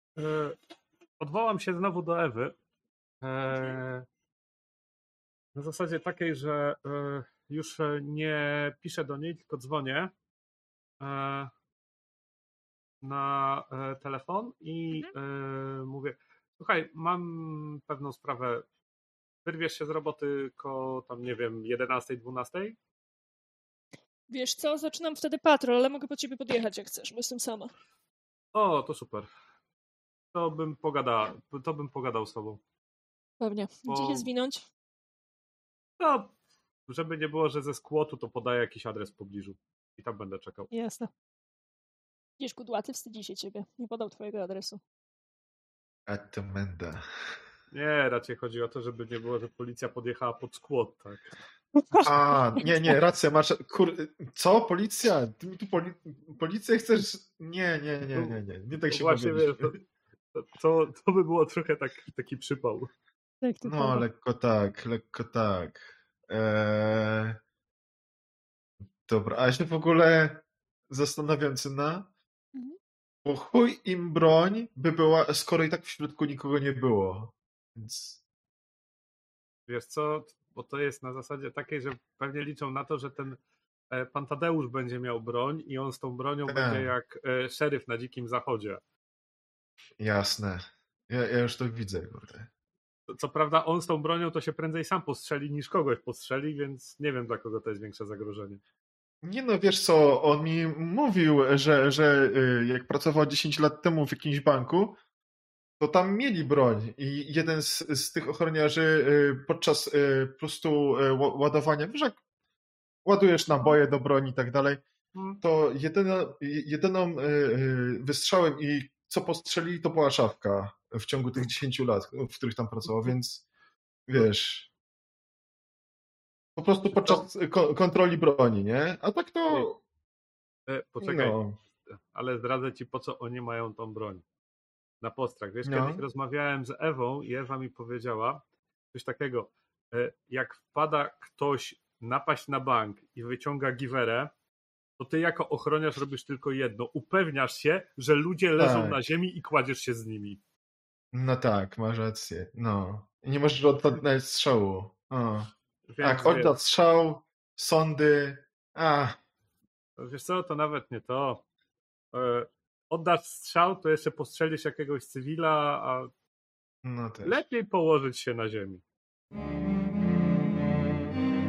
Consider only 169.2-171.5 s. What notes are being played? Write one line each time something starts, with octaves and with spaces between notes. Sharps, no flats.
D2 D3 F3 G#3
G3
F2 D3 F3 G#3
F2 D3 F3
G2 D#3 C4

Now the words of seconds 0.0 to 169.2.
Y, odwołam się znowu do Ewy. Na zasadzie takiej, że już nie piszę do niej, tylko dzwonię na telefon i mhm. mówię: Słuchaj, mam pewną sprawę wyrwiesz się z roboty ko tam, nie wiem, 11, 12? Wiesz co, zaczynam wtedy patrol, ale mogę po ciebie podjechać jak chcesz, bo jestem sama. O, to super. To bym pogadał, to bym pogadał z tobą. Pewnie. Bo... Gdzie się zwinąć? No, żeby nie było, że ze skłotu, to podaję jakiś adres w pobliżu. I tam będę czekał. Jasne. Wiesz, kudłaty, wstydzi się ciebie. Nie podał twojego adresu. A to menda. Nie, raczej chodzi o to, żeby nie było, że policja podjechała pod skłot, tak. A, nie, nie, racja, masz. Kur... Co? Policja? Ty mi tu poli... policję chcesz? Nie, nie, nie, nie, nie. Nie tak się Właśnie wiesz, to, to, to, by było trochę tak, taki przypał. Tak, no, lekko tak, lekko tak. Eee... Dobra, a ja się w ogóle zastanawiam, na mhm. bo chuj im broń by była, skoro i tak w środku nikogo nie było. Więc... Wiesz co, bo to jest na zasadzie takiej, że pewnie liczą na to, że ten e, pan Tadeusz będzie miał broń i on z tą bronią tak. będzie jak e, szeryf na dzikim zachodzie. Jasne. Ja, ja już to widzę, kurde. Co prawda on z tą bronią to się prędzej sam postrzeli niż kogoś postrzeli, więc nie wiem dla kogo to jest większe zagrożenie. Nie no, wiesz co, on mi mówił, że, że y, jak pracował 10 lat temu w jakimś banku, to tam mieli broń i jeden z, z tych ochroniarzy y, podczas y, po prostu y, ładowania, wiesz jak ładujesz naboje do broni i tak dalej, mhm. to jedyno, jedyną wystrzałem i co postrzelili to była szafka w ciągu tych 10 lat, w których tam pracował, więc wiesz po prostu podczas kontroli broni, nie? A tak to... E, poczekaj, no. ale zdradzę ci po co oni mają tą broń na postrach. Wiesz, no. kiedyś rozmawiałem z Ewą i Ewa mi powiedziała coś takiego, e, jak wpada ktoś napaść na bank i wyciąga giwerę, to ty jako ochroniarz robisz tylko jedno. Upewniasz się, że ludzie leżą tak. na ziemi i kładziesz się z nimi. No tak, masz rację. No. Nie możesz oddać strzału. O. Więc tak, oddać strzał, sądy. A. Wiesz co, to nawet nie to. Oddasz strzał, to jeszcze postrzelisz jakiegoś cywila, a no lepiej położyć się na ziemi.